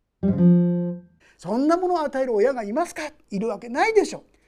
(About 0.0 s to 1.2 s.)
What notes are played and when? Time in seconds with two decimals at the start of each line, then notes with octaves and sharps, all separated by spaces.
0.23 G3
0.28 G#2
0.33 C#3
0.38 F3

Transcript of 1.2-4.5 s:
そんなものを与える親がいますか？いるわけないでしょ。